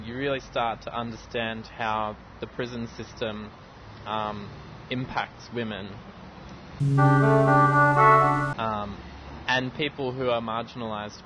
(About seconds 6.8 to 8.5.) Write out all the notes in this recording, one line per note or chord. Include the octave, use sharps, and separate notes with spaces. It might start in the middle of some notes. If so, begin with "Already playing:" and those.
Already playing: C#3
D4 G4
A3
D4 G4
D4
F#4 A4 E5
D4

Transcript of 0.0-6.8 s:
you really start to understand how the prison system um, impacts women.